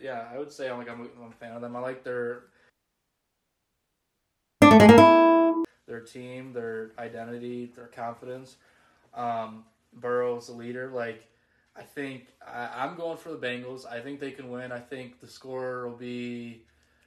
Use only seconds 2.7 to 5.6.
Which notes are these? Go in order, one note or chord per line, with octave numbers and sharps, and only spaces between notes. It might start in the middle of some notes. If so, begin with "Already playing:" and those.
D4
A3
G#3
A#3
E4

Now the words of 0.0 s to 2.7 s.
Yeah, I would say I'm like I'm a, I'm a fan of them. I like their